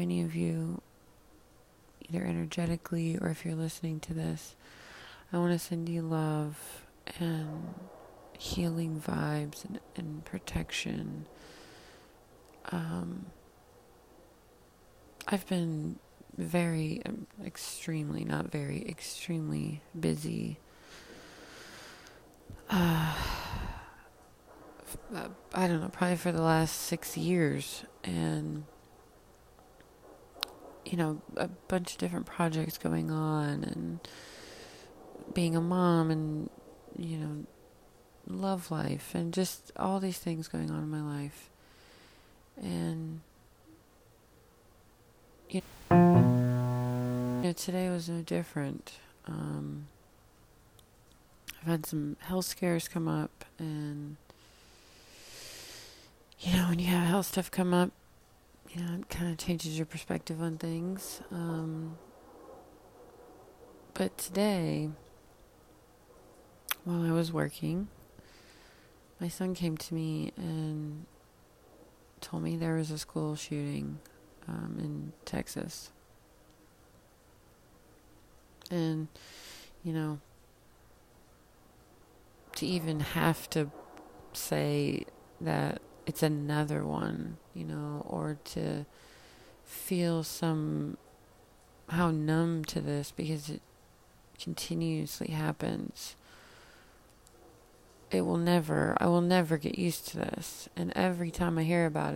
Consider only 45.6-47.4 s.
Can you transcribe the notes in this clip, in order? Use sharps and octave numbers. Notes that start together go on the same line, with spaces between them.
F3
B2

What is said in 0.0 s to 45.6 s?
any of you either energetically or if you're listening to this, I want to send you love and healing vibes and, and protection. Um, I've been very, um, extremely, not very, extremely busy. Uh, I don't know, probably for the last six years. And, you know, a bunch of different projects going on and being a mom and, you know, love life and just all these things going on in my life. And you